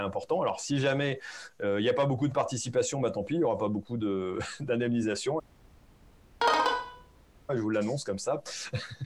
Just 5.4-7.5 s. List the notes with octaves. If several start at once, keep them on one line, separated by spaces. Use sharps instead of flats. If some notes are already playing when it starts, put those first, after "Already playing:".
A#4
D#5
D#4
C5
B4